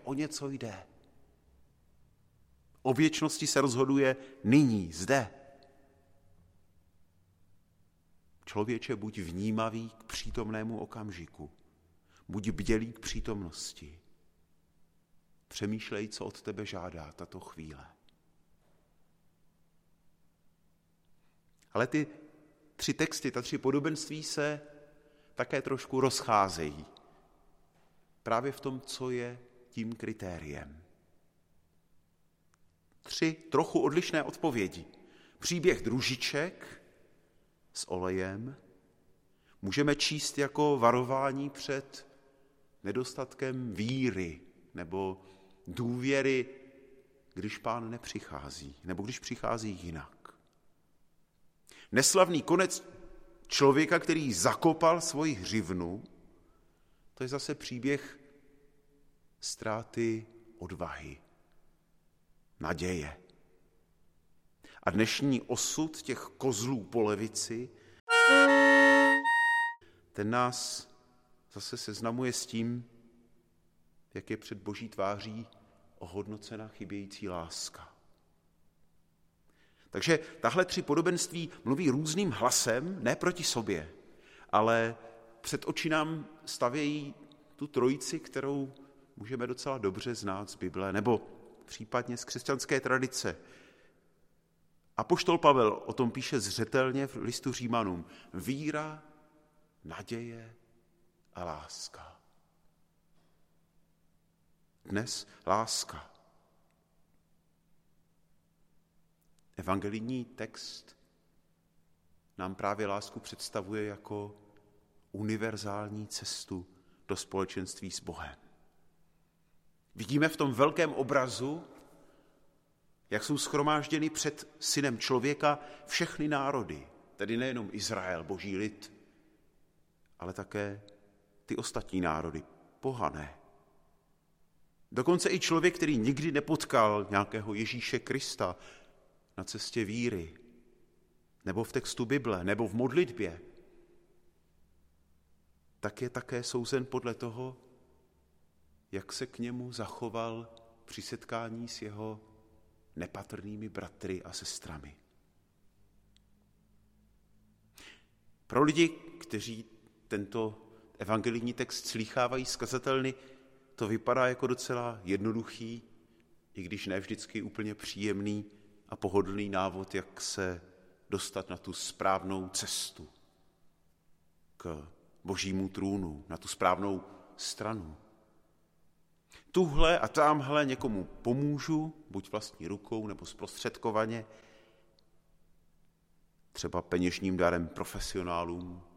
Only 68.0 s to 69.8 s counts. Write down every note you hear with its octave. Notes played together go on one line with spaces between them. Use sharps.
A#4 F#5 F6
C#4
A4 A#5
A#5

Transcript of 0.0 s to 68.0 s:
o něco jde. O věčnosti se rozhoduje nyní, zde. Člověče, buď vnímavý k přítomnému okamžiku, buď bdělý k přítomnosti. Přemýšlej, co od tebe žádá tato chvíle. Ale ty tři texty, ta tři podobenství se také trošku rozcházejí. Právě v tom, co je tím kritériem. Tři trochu odlišné odpovědi. Příběh družiček s olejem můžeme číst jako varování před nedostatkem víry nebo důvěry, když pán nepřichází, nebo když přichází jinak. Neslavný konec člověka, který zakopal svoji hřivnu, to je zase příběh ztráty odvahy, naděje. A dnešní osud těch kozlů po levici,